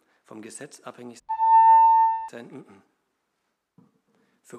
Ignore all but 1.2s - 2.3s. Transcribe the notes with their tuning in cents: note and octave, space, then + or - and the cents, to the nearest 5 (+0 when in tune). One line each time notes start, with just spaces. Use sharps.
A5 +35